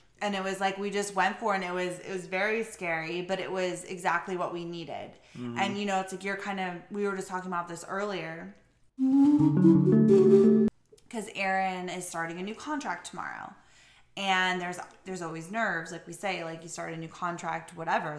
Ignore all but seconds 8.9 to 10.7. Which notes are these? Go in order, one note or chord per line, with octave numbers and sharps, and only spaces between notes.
C4
C#4
D4
D3 D#4
F#3
E4
D3
F#4
A3
D3 G4
F#4
A3 G4
A3